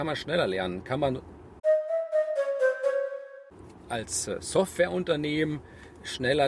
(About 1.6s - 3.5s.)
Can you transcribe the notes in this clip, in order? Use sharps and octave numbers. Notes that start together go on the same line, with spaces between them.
D#5
E5
D#5
C#5
C5
C#5